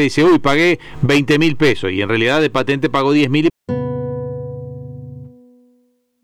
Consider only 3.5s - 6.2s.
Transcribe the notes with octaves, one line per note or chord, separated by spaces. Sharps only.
F2 A#2 C#3 B3